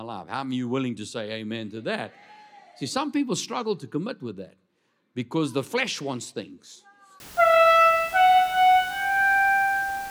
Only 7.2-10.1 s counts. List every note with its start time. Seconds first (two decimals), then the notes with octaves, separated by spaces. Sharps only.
7.39 E5
8.14 F#5
8.52 F#5
8.90 G5